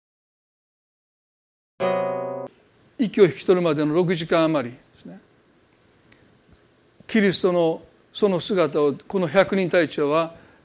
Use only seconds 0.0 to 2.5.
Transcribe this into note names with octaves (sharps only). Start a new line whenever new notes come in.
C3 F#3 B3 D#5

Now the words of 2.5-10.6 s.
息を引き取るまでの6時間余り。ですねキリストのその姿をこの百人隊長は